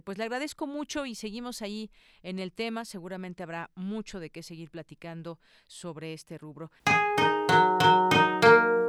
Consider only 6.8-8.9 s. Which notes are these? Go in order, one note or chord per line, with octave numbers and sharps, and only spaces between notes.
G#4
D#4
F#3
F#3
D#4
A#3